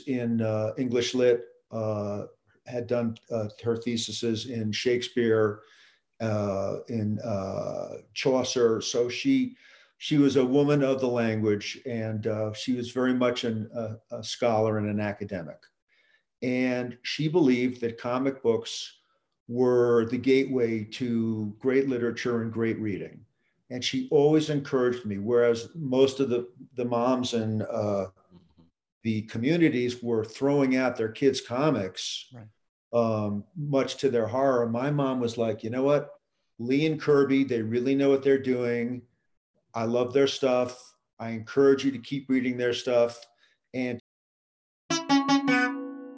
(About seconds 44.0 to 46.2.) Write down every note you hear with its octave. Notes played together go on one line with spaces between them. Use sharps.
E4
C#4
C#4
B3